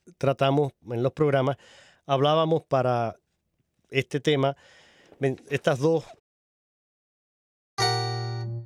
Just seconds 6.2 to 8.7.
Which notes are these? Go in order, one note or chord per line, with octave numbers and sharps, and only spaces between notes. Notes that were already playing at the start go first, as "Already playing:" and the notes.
A#2 G4 A#4 F#5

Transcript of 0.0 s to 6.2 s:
tratamos en los programas, hablábamos para este tema, estas dos